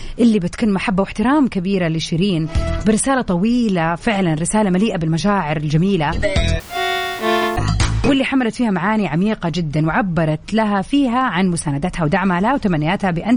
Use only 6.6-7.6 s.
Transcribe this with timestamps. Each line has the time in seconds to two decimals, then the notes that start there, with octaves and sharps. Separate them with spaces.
6.71 F#4 F5
7.21 A3 F4